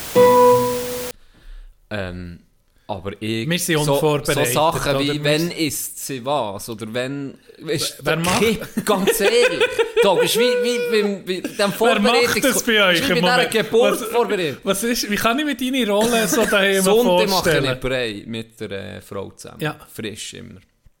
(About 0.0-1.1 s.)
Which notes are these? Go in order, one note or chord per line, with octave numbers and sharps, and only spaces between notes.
B2 B4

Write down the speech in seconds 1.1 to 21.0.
Ähm, aber ich, Wir sind so, so unvorbereitet, Sachen wie, oder? Wenn isst sie was, oder wenn, weißt, Wer der macht- Kipp, ganz ehrlich, da ist wie, wie, wie, wie dem Wer Vorbereitungs... macht das bei euch im Moment? Geburt Was- vorbereitet. Was ist, wie kann ich mir deine Rolle so daheim Sonntag mache ich vorstellen? Brei mit der äh, Frau zusammen. Ja. Frisch immer.